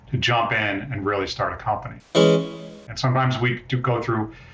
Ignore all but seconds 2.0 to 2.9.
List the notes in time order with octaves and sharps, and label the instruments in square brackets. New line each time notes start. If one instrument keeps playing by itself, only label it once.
[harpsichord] E3 G#3 C#4